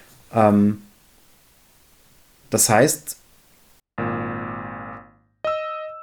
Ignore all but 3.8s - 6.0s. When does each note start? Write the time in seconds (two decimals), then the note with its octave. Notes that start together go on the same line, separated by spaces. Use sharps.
3.98 G#1 A#2
5.44 D#5 E6